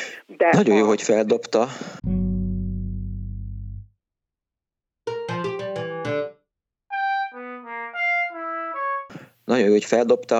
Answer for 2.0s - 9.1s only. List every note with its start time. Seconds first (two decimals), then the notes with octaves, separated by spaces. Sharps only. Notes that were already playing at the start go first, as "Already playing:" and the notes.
2.04 G1 F#3
5.07 A#4
5.29 F3
5.44 G4
5.59 G3
5.76 E3
6.05 D3
6.91 G5
7.34 B3
7.65 A#3
7.94 F5
8.33 E4
8.74 C#5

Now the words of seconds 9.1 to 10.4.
Nagyon jó, hogy feldobta.